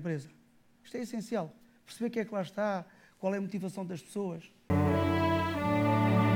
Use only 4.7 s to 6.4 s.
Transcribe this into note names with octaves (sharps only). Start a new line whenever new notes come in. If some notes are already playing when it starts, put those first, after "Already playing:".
Already playing: F#2 D3 F#3
E4
A2 F#3 D4